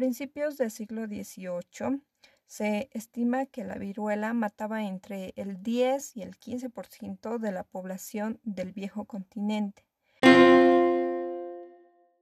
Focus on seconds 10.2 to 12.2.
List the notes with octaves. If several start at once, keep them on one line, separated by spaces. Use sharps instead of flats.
C4 F4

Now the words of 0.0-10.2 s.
principios del siglo XVIII se estima que la viruela mataba entre el 10 y el 15% de la población del viejo continente.